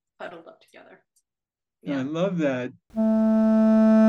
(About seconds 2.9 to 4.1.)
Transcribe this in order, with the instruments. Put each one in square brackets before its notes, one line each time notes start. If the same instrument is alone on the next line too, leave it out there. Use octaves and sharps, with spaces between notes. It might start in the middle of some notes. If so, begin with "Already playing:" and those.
[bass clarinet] A3